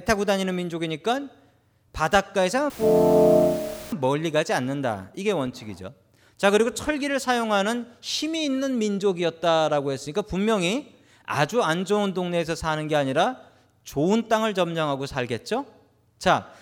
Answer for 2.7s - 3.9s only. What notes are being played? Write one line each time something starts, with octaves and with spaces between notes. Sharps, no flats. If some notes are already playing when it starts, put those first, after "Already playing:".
F2 D3 A3 A4 D#5